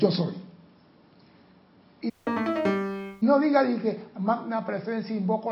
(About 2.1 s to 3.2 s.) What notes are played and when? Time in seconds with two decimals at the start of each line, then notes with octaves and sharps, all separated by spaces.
2.27 A#3
2.36 A3
2.46 E4
2.56 D#4
2.65 G3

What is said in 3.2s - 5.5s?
no diga, dije, magna presencia, invoco